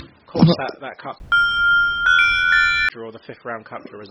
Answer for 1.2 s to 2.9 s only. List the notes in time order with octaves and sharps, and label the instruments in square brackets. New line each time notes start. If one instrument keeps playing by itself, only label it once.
[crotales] F6
F#6
D7
A6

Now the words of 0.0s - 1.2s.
Of course, that, that cup